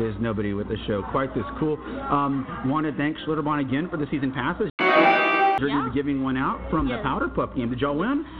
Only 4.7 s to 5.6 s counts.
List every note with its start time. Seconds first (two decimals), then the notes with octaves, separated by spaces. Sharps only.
4.80 F#3
4.88 D#4
4.96 E3
5.03 G4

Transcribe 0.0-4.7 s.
there's nobody with the show quite this cool. Um, Want to thank Schlitterbahn again for the season passes.